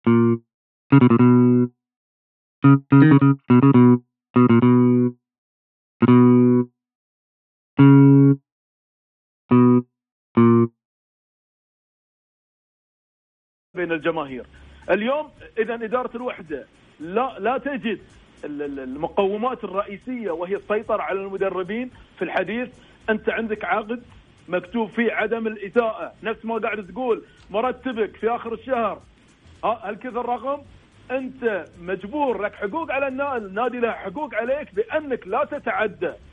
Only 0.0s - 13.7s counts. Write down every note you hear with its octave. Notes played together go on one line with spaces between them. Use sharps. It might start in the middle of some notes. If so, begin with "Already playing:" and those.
A#2
C#3
B2
A#2
B2
C#3
C#3
D#3
C#3
C#3
B2
C#3
B2
B2
A#2
B2
A#2
B2
C#3
B2
A#2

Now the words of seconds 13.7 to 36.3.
بين الجماهير. اليوم إذا إدارة الوحدة لا لا تجد المقومات الرئيسية وهي السيطرة على المدربين في الحديث أنت عندك عقد مكتوب فيه عدم الاساءه نفس ما قاعد تقول مرتبك في آخر الشهر. ها هالكذا الرقم؟ أنت مجبور لك حقوق على النا- النادي له حقوق عليك بأنك لا تتعدى.